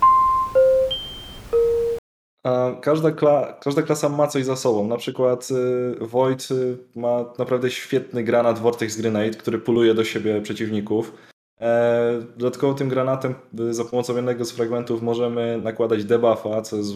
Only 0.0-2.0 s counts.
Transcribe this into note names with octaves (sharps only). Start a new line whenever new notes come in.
C6
C5
G7
A#4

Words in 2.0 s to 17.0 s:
Każda, kla każda klasa ma coś za sobą. Na przykład y, Void y, ma naprawdę świetny granat Vortex Grenade, który puluje do siebie przeciwników. E, dodatkowo tym granatem y, za pomocą jednego z fragmentów możemy nakładać debuffa, co jest